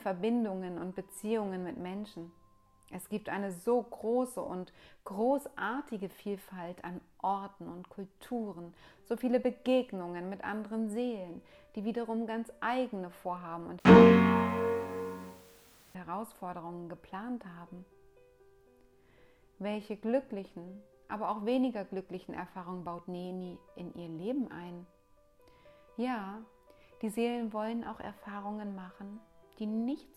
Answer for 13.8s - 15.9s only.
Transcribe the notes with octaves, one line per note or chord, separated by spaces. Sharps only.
F#2 C3 A#3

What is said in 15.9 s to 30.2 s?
Herausforderungen geplant haben. Welche glücklichen, aber auch weniger glücklichen Erfahrungen baut Neni in ihr Leben ein? Ja, die Seelen wollen auch Erfahrungen machen, die nicht